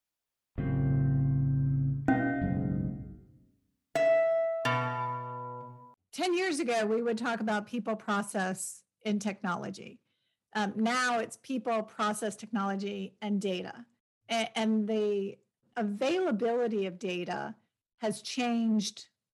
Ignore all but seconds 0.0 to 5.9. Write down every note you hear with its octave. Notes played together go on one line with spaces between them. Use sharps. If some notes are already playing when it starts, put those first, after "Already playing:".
A1 F#2 C#3 C4
B2 C#4 D#5 F5
F#1 B1 G#2
E5
B2